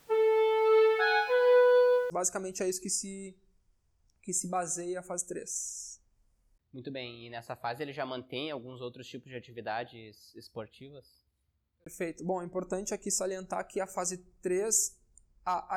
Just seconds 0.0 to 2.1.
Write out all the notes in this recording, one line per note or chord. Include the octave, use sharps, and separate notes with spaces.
A4
F#5 G#5
B4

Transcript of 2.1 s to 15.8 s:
basicamente é isso que se, que se baseia a fase 3. Muito bem, e nessa fase ele já mantém alguns outros tipos de atividades esportivas? Perfeito. Bom, é importante aqui salientar que a fase 3, a,